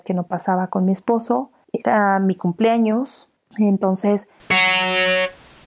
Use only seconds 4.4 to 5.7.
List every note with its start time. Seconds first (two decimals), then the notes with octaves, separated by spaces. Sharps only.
4.51 C#5 F#5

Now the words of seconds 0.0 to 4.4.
que no pasaba con mi esposo, era mi cumpleaños, entonces